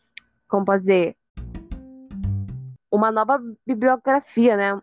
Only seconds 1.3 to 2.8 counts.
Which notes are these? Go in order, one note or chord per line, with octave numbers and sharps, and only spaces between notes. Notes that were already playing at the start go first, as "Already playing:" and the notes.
A#1
E4
C4
G3
G2
C3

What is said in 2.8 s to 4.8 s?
Uma nova bibliografia, né?